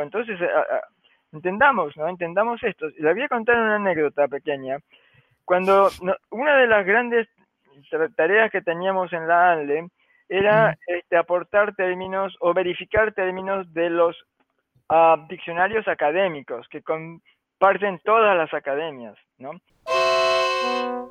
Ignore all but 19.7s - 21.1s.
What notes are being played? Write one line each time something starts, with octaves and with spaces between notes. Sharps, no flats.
F#4 C5 E5
B3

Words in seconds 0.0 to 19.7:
Entonces, entendamos, ¿no? Entendamos esto. Le voy a contar una anécdota pequeña. Cuando una de las grandes tareas que teníamos en la ANLE era este, aportar términos o verificar términos de los ah, diccionarios académicos que comparten todas las academias, ¿no?